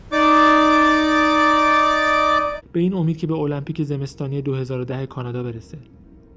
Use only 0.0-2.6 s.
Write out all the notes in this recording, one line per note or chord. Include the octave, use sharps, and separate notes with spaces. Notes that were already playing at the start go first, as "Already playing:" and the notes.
D#4 D5 D6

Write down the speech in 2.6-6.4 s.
به این امید که به المپیک زمستانی 2010 کانادا برسه.